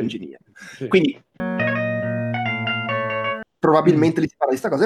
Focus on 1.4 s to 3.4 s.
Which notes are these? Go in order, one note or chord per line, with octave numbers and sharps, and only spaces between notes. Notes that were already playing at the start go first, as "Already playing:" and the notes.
Already playing: F#3 A#3
A#2 D#5
C#5
D#5
A#2
F#5
A2 F5
F5
A3 C#5
C#5
C#5